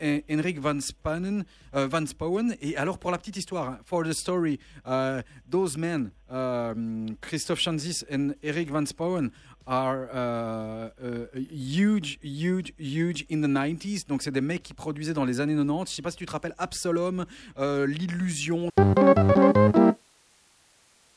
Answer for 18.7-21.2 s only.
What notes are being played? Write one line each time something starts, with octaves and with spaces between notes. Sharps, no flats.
G2 G4
G3 C#4 C5
C#5
G2 E5
C#5
G3 C#4
C5
G#2 C5
G3 A#3 E4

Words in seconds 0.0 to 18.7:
Henrik Van Spanen, Van Spauen. Et alors pour la petite histoire, hein, for the story, those men, Christophe Chanzis and Eric Van Spauen, are uh, uh, huge, huge, huge in the 90s. Donc c'est des mecs qui produisaient dans les années 90. Je sais pas si tu te rappelles Absalom, euh, l'illusion,